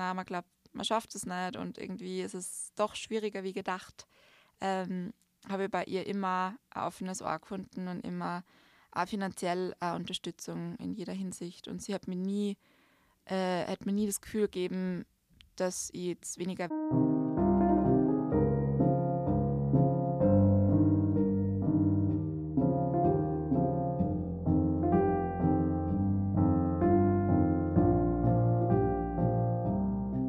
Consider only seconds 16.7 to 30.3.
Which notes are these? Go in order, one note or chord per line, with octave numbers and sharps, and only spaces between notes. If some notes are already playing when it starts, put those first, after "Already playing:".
Already playing: D#4
C3 D#3
C2 F4
F4
D#4
F4
C3 D#3 G4
G#4
C#2 A#4
C#3 F3
C#2
C#3 F3
G1 C5
G2 D#3
G1 A#4
G2 D#3
D#2
C#3 F3
F4
D#2 G4
C#3 F3
F1
F2 D#3
F4
F1 G4
F2 D#3
G1
F2 D#3
G1 F4
F2 D#3
A#1 F4
A#2 F3
F4
A#1 G4
A#2 F3
C2
C3